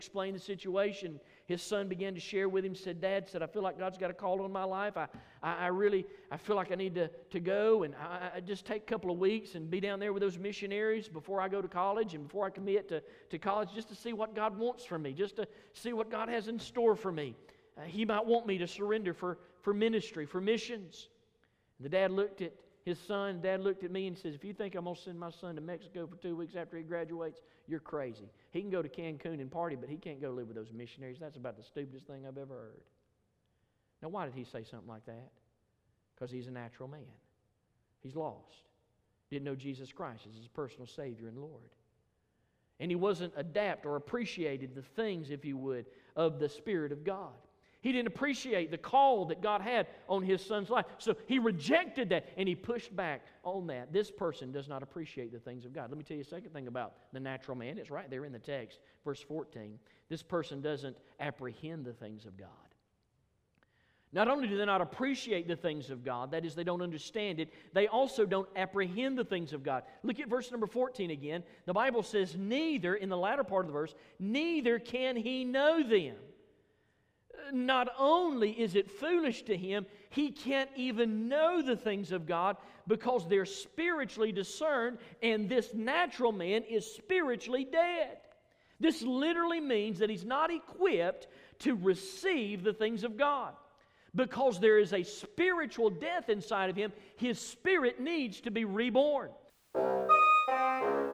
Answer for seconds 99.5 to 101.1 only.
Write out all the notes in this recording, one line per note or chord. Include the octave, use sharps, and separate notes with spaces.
C2
D#6
C4
C#2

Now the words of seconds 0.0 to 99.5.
explain the situation. His son began to share with him. Said, "Dad, said I feel like God's got a call on my life. I, I, I really, I feel like I need to, to go, and I, I, just take a couple of weeks and be down there with those missionaries before I go to college and before I commit to, to college, just to see what God wants from me, just to see what God has in store for me. Uh, he might want me to surrender for, for ministry, for missions." And the dad looked at his son, dad looked at me and says, If you think I'm going to send my son to Mexico for two weeks after he graduates, you're crazy. He can go to Cancun and party, but he can't go live with those missionaries. That's about the stupidest thing I've ever heard. Now, why did he say something like that? Because he's a natural man. He's lost. Didn't know Jesus Christ as his personal Savior and Lord. And he wasn't adapt or appreciated the things, if you would, of the Spirit of God. He didn't appreciate the call that God had on his son's life. So he rejected that and he pushed back on that. This person does not appreciate the things of God. Let me tell you a second thing about the natural man. It's right there in the text, verse 14. This person doesn't apprehend the things of God. Not only do they not appreciate the things of God, that is, they don't understand it, they also don't apprehend the things of God. Look at verse number 14 again. The Bible says, Neither, in the latter part of the verse, neither can he know them not only is it foolish to him, he can't even know the things of God because they're spiritually discerned, and this natural man is spiritually dead. This literally means that he's not equipped to receive the things of God. Because there is a spiritual death inside of him, his spirit needs to be reborn.